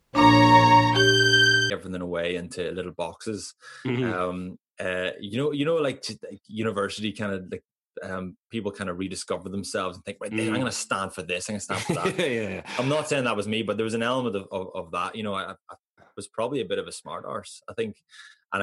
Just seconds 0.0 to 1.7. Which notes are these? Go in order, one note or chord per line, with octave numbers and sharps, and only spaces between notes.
A#1 A#2 D4 C#5 A#5
G4 G6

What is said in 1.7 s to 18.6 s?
everything away into little boxes mm-hmm. um uh you know you know like, like university kind of like um, people kind of rediscover themselves and think, right, mm. I'm going to stand for this. I'm going to stand for that. yeah, yeah. I'm not saying that was me, but there was an element of, of, of that. You know, I, I, was probably a bit of a smart arse. I think and